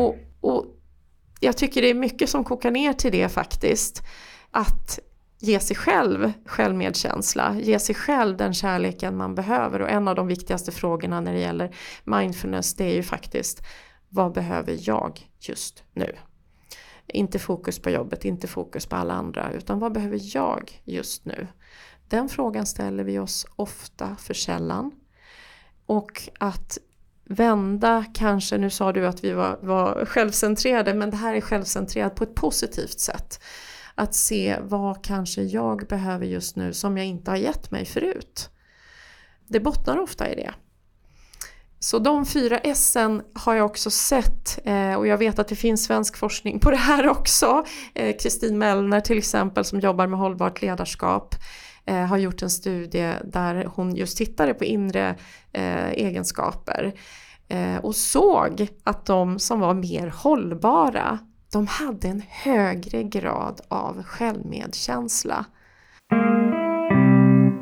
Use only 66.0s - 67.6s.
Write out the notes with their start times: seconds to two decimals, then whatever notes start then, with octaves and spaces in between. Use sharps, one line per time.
66.12 G#3 A#3
66.52 E4
66.90 C3 G3